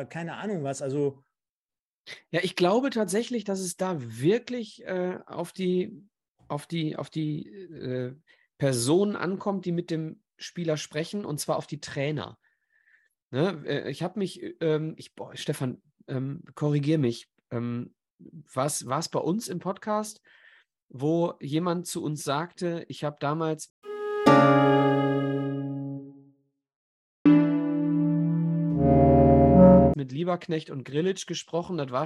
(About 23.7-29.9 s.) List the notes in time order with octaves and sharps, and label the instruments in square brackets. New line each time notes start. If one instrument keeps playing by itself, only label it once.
[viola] G#4
[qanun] C#3 D4 A#4
[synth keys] E3 D4
[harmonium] D#2 C#3
[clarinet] F#3